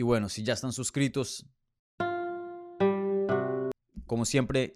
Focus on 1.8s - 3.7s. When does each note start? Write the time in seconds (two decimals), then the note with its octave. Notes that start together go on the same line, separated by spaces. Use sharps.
2.00 F4
2.80 G3
3.29 C3 F#4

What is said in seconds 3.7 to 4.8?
como siempre,